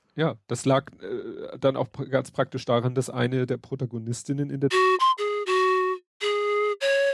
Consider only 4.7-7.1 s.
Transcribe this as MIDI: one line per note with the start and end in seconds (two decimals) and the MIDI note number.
4.72 4.95 66
5.00 5.11 84
5.18 5.43 68
5.46 5.92 66
6.21 6.72 68
6.81 7.10 73